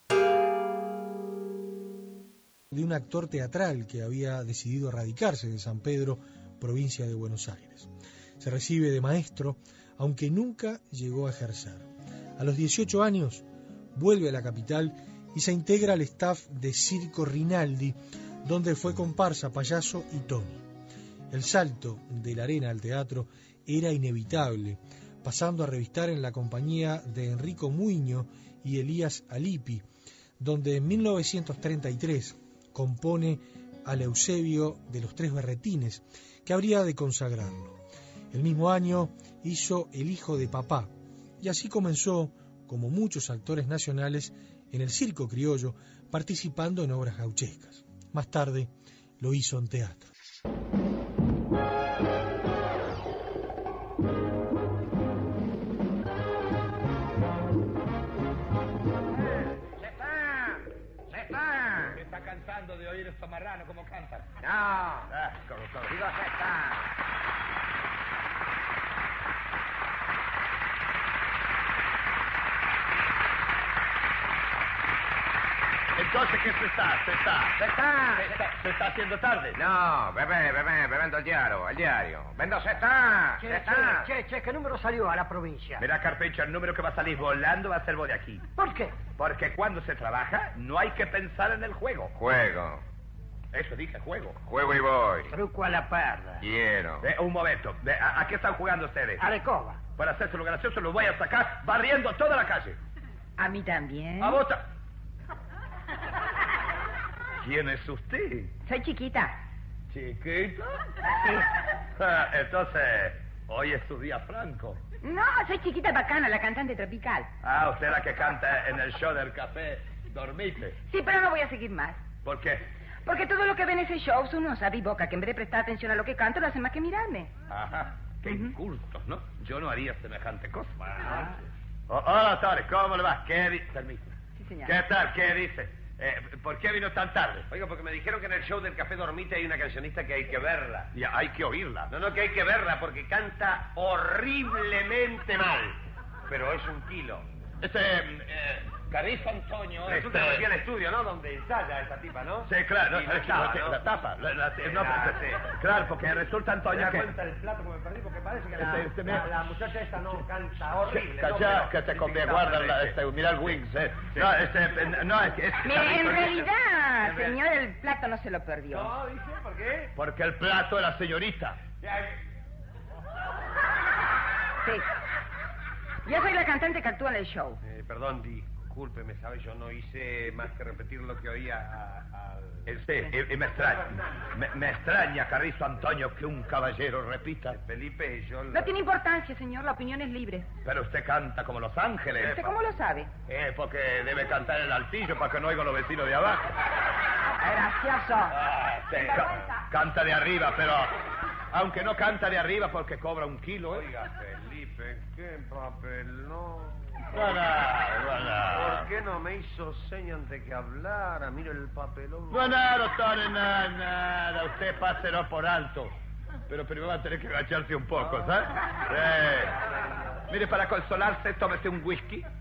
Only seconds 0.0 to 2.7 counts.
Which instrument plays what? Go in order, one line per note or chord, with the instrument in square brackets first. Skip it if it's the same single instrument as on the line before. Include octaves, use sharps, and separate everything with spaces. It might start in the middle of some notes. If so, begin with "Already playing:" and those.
[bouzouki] G3 A#3 G#4 F5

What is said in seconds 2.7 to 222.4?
de un actor teatral que había decidido radicarse de San Pedro, provincia de Buenos Aires. Se recibe de maestro, aunque nunca llegó a ejercer. A los 18 años vuelve a la capital y se integra al staff de Circo Rinaldi, donde fue comparsa, payaso y Tony. El salto de la arena al teatro era inevitable, pasando a revistar en la compañía de Enrico Muiño y Elías Alipi, donde en 1933 compone al Eusebio de los Tres Berretines, que habría de consagrarlo. El mismo año hizo El Hijo de Papá, y así comenzó, como muchos actores nacionales, en el circo criollo, participando en obras gauchescas. Más tarde lo hizo en teatro. De oír estos marranos como cantan. No. Ah, como, como. Digo, se está. Entonces, ¿qué se está? ¿Se está? Se está. ¿Se está, se está haciendo tarde? No, bebé, bebé, bebendo el diario, el diario. Vendo se está. Che, se está. che, che, ¿qué número salió a la provincia? Verá, Carpecho, el número que va a salir volando va a ser vos de aquí. ¿Por qué? Porque cuando se trabaja, no hay que pensar en el juego. Juego. Eso dije, juego. Juego y voy. Truco a la parda. Quiero. Eh, un momento. Eh, ¿a, a qué están jugando ustedes? A recoba. Para hacerse lo gracioso, los voy a sacar barriendo toda la calle. A mí también. ¡A bota! ¿Quién es usted? Soy chiquita. ¿Chiquita? Sí. Ah, Entonces, hoy es su día franco. No, soy chiquita bacana, la cantante tropical. Ah, usted la que canta en el show del café Dormite. Sí, pero no voy a seguir más. ¿Por qué? Porque todo lo que ven en ese show son unos boca que en vez de prestar atención a lo que canto, no hacen más que mirarme. Ajá. Qué incultos, ¿no? Yo no haría semejante cosa. Oh, hola, Torres, ¿cómo le va? ¿Qué dice? Sí, señor. ¿Qué tal? ¿Qué dice? Eh, ¿Por qué vino tan tarde? Oiga, porque me dijeron que en el show del Café Dormite hay una cancionista que hay que verla. Ya, hay que oírla. No, no, que hay que verla porque canta horriblemente mal. Pero es un kilo. Este, eh, Carrizo Antonio... Resulta este- que al estudio, ¿no? Donde ensaya esta tipa, ¿no? Sí, claro, no, no es- estaba, la, ¿no? la tapa. la- la- Sí, no. Claro, porque resulta ¿Te Antonio que... cuenta del plato que me perdí? Porque parece que la, Este- este me- la, la muchacha esta no canta horrible. Calla, que te conviene, guarda, este, mira el Wings, eh. No, este, eh, no, es que... en realidad, señor, el plato no se lo perdió. No, dice, ¿por qué? Porque el plato de la señorita. Ya, Sí. Yo soy la cantante que actúa en el show. eh, perdón, discúlpeme, ¿sabe? Yo no hice más que repetir lo que oía a- al... Este, y, y me extraña, me, me extraña, Carrizo Antonio, que un caballero repita. Felipe, yo... No tiene importancia, señor, la opinión es libre. Pero usted canta como Los Ángeles. ¿Usted cómo lo sabe? Eh, porque debe cantar el altillo para que no oigan los vecinos de abajo. Gracioso. Ah, sí, ca- canta de arriba, pero aunque no canta de arriba porque cobra un kilo, ¿eh? Oiga, Felipe, qué papel, no, no. ¿Por qué no me hizo seña antes que hablara? Mire el papelón. Nada, doctor, nada, nada. Usted páselo por alto. Pero primero va a tener que agacharse un poco, ¿sabes? Eh. Mire, para consolarse, tómese un whisky.